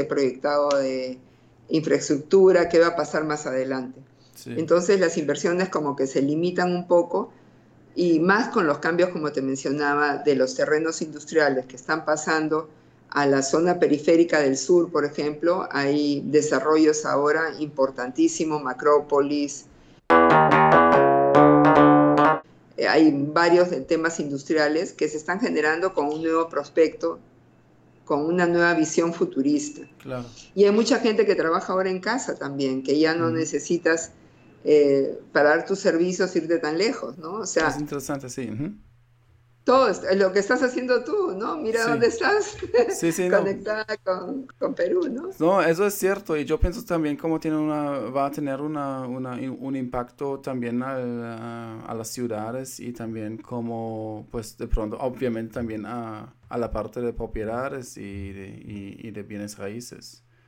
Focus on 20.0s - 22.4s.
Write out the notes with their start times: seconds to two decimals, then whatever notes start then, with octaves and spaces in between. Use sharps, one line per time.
20.10 E2 E3
20.30 D#2 D#3
20.51 D#2 D#3
20.72 E2 E3
20.92 C#2 C#3
21.35 D2 D3
21.65 D#3
21.75 D2 D3
22.18 D3
22.25 D#3